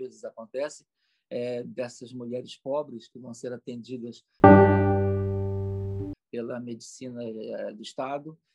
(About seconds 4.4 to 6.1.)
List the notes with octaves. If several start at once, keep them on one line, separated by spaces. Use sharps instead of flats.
G2 D4 G4